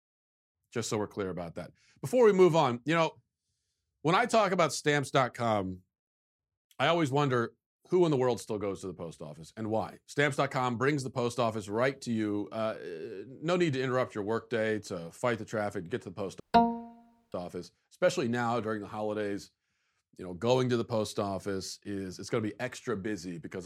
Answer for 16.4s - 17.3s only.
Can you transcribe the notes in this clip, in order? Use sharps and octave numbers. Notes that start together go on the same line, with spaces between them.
A#3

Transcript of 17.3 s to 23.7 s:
office, especially now during the holidays. You know, going to the post office is it's going to be extra busy because